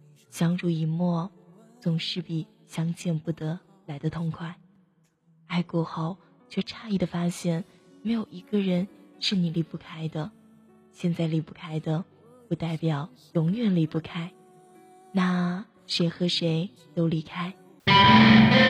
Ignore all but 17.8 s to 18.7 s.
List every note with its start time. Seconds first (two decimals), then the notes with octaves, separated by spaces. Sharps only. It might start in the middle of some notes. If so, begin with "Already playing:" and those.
17.88 G3 B5
18.04 C2 A3
18.51 B3 C5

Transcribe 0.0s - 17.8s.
相濡以沫，总是比相见不得来的痛快。爱过后，却诧异的发现，没有一个人是你离不开的。现在离不开的，不代表永远离不开。那谁和谁都离开，